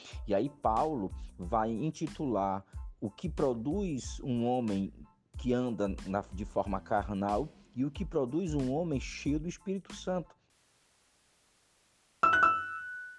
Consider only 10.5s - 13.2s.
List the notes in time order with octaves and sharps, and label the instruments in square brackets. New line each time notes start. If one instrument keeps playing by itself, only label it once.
[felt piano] E6
F#6
E6